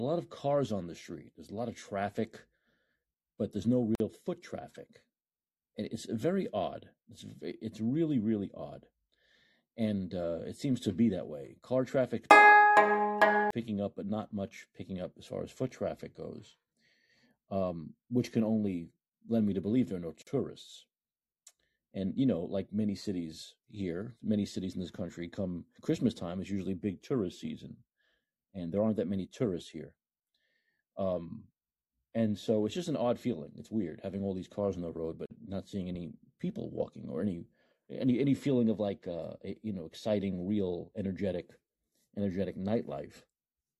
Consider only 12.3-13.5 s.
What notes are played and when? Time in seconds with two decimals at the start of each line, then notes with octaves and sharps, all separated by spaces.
12.31 G#4
12.77 G#3
13.21 G#3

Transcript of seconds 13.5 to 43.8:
picking up, but not much picking up as far as foot traffic goes, um, which can only led me to believe there are no tourists. And you know, like many cities here, many cities in this country, come Christmas time is usually big tourist season, and there aren't that many tourists here. Um, and so it's just an odd feeling. It's weird having all these cars on the road, but not seeing any people walking or any any any feeling of like uh, you know exciting, real, energetic, energetic nightlife.